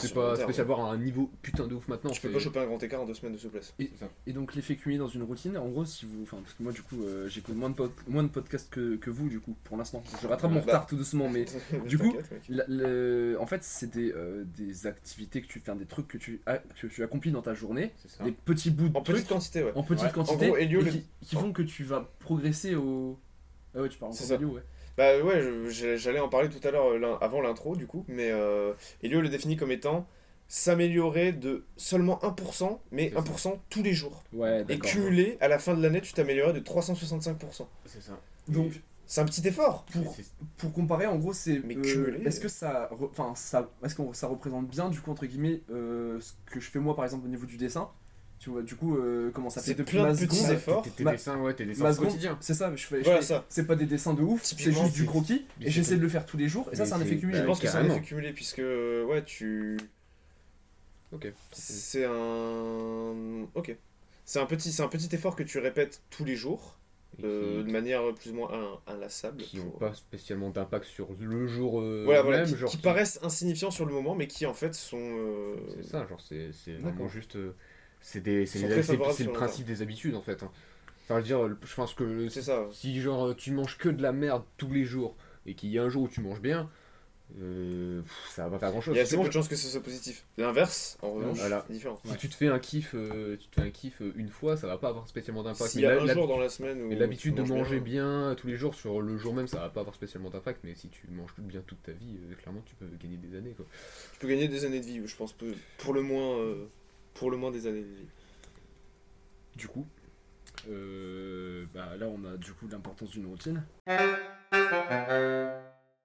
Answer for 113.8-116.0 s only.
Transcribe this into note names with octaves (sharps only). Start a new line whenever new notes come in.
F#3
G3
G3
F3
B2
C3